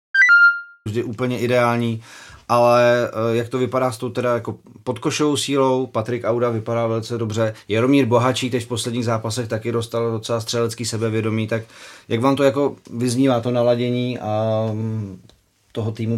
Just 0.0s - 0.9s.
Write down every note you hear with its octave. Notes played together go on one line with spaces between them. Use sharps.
G6
B6
F6